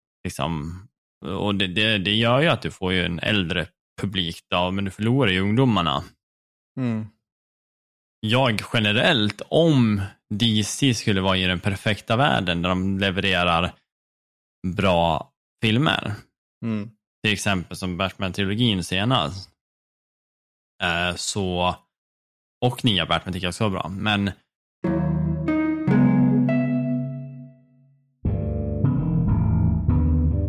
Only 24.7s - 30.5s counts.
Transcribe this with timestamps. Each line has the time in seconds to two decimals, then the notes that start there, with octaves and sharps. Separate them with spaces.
24.84 D#2 F#3 E4
25.48 D#4
25.87 C#3 F#3 G#3 B3
26.49 E5
28.25 D2 G2
28.84 C#3 B3
28.96 E1 D#3
29.27 D#1 A1 G#2 C3
29.88 D#2 D3 B3
30.30 G2